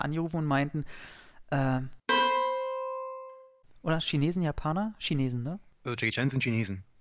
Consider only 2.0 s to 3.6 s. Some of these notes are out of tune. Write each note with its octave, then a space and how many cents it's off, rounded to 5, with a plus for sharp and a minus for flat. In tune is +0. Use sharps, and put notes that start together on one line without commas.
C5 +0 B5 +0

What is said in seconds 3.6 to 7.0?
oder Chinesen, Japaner? Chinesen, ne? Also Jackie Chan sind Chinesen.